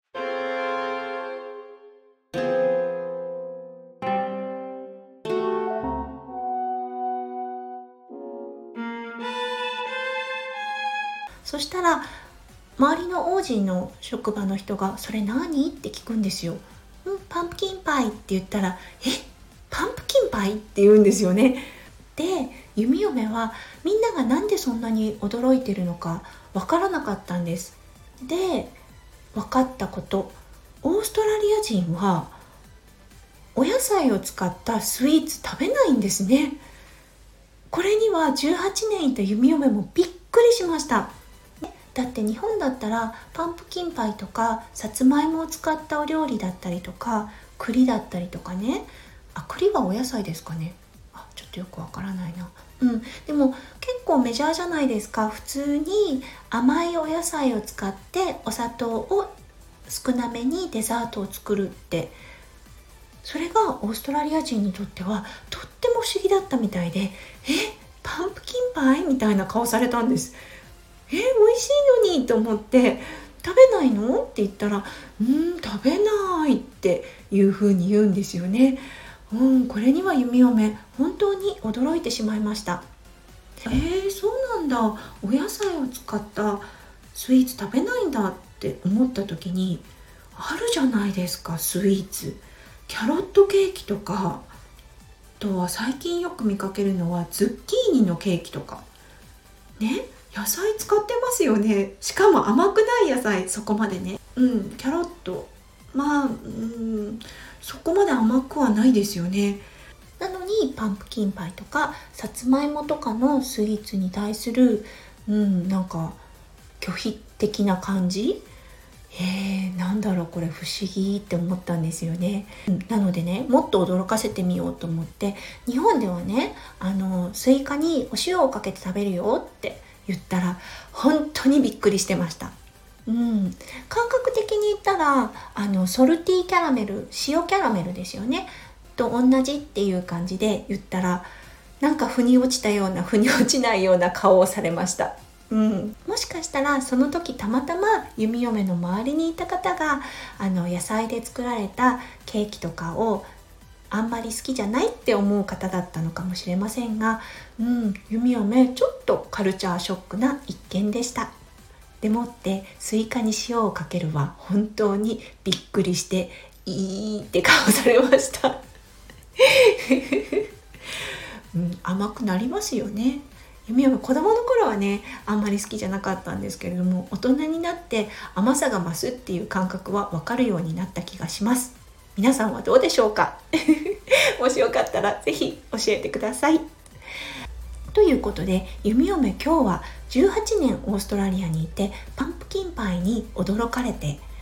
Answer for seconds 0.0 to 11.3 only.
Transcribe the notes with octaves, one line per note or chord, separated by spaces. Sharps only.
C4 F4 G#4 A4 C5 C#5
F3 B3 C4 G#4
G3 C4
A3 F#4
G4
E5 F#5
C#2 C4 A#5
B3 F#4 F#5
A#3 B3 C#4 F4 G#4
A#3
B4 A5
C5 A5
G#5